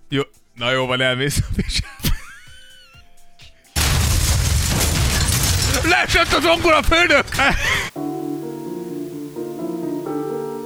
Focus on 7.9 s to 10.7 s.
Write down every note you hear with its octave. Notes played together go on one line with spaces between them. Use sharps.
D3 E4 F#4
D3
A#3
F3
D3
D3
A#3 D#4 F4
F3 E4
D3 D#4
D3 G4 A4
A#3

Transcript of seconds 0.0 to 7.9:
Jó, na jó van, elmész a. Leesett az ongora főnök!